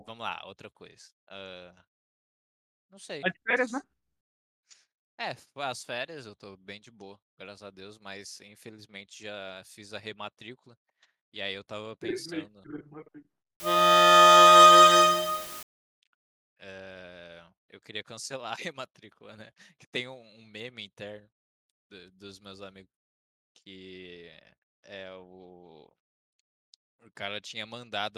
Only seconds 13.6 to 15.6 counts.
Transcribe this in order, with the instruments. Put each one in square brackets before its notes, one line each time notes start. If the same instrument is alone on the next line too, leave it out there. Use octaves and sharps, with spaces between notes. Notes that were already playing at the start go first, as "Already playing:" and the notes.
[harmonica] F3 D#5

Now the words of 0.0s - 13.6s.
vamos lá, outra coisa. Ah, não sei. De férias, né? É, as férias, eu tô bem de boa, graças a Deus, mas infelizmente já fiz a rematrícula. E aí eu tava pensando,